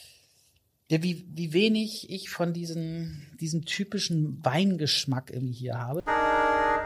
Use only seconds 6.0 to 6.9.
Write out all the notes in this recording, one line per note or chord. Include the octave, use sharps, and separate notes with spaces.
D4 D#4 G#4 A#4